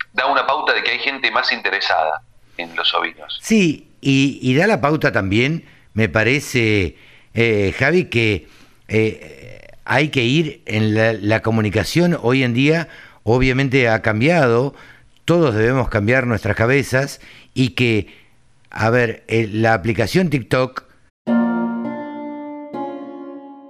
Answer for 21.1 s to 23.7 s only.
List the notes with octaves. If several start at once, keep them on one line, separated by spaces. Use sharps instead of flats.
F2 A#3 F4 D5 F#5
D4
C#4 F4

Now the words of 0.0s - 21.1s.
da una pauta de que hay gente más interesada en los ovinos. Sí, y, da la pauta también, me parece, eh, Javi, que eh, hay que ir en la, comunicación hoy en día, obviamente ha cambiado, todos debemos cambiar nuestras cabezas y que, a ver, eh, la aplicación TikTok,